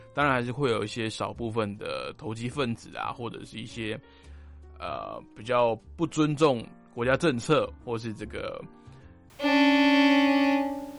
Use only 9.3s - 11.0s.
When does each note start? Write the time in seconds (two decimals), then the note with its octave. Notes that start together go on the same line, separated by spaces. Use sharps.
9.41 C#4 D4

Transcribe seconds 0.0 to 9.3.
当然，还是会有一些少部分的投机分子啊，或者是一些呃比较不尊重国家政策，或是这个。